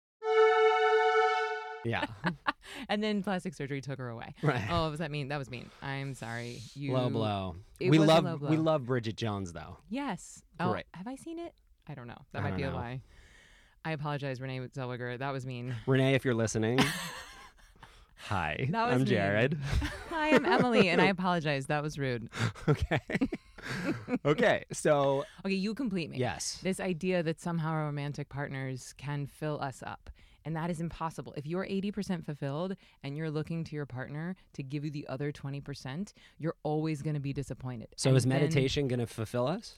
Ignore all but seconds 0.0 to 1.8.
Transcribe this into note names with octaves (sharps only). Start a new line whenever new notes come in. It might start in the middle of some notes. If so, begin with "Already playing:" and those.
A4 F#5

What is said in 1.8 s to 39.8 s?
Yeah. And then plastic surgery took her away. Right. Oh, was that mean? That was mean. I'm sorry. You Low blow. It we love low blow. we love Bridget Jones though. Yes. Oh, Great. have I seen it? I don't know. That I might be a lie. I apologize, Renee Zellweger. That was mean. Renee, if you're listening. Hi, That was I'm. Jared. Hi, I'm Emily, and I apologize. That was rude. okay. okay. So Okay, you complete me. yes. This idea that somehow our romantic partners can fill us up. And that is impossible. If you're 80% fulfilled and you're looking to your partner to give you the other 20%, you're always going to be disappointed. So And is meditation going to fulfill us?